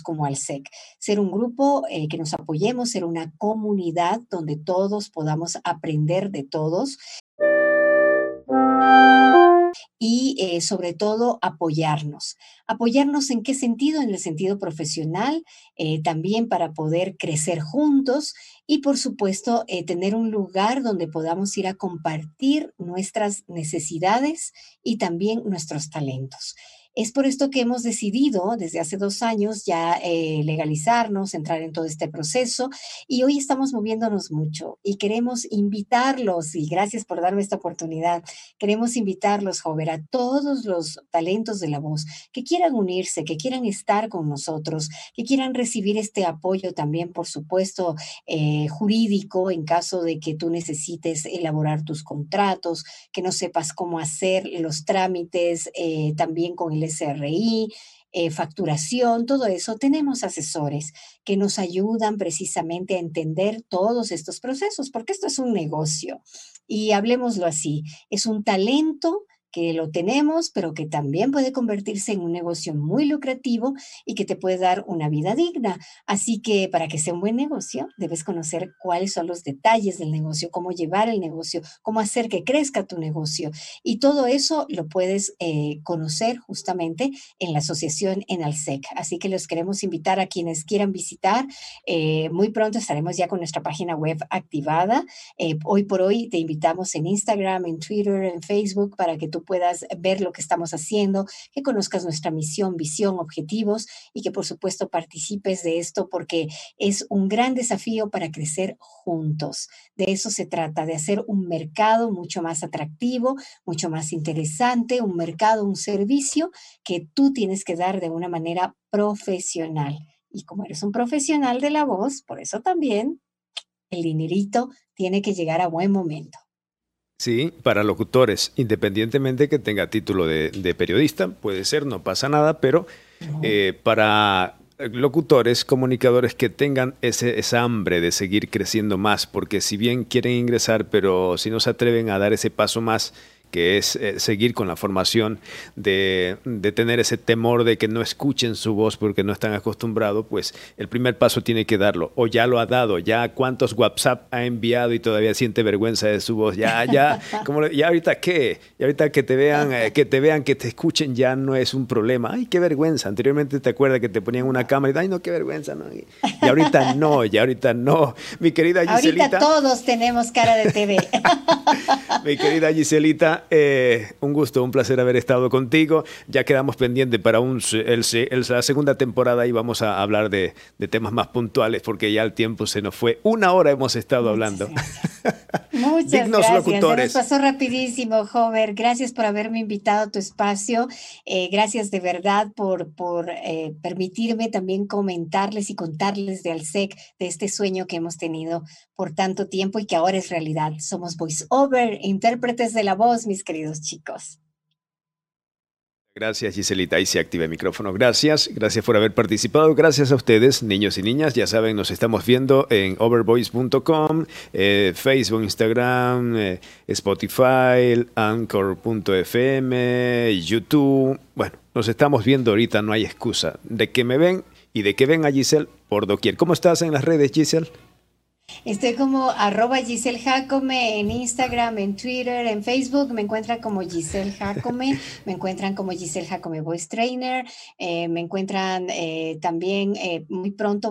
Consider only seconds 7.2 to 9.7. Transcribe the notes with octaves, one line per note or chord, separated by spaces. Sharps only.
C2 D5
G2 C3 C4
G5
F4